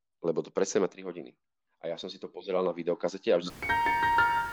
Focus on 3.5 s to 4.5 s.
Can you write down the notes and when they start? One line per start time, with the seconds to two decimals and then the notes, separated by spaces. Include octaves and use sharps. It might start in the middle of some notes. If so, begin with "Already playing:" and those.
3.63 C#7
3.69 A#5 G6 A#6
3.86 A6 C#7
4.03 G6 A#6
4.18 F6 A6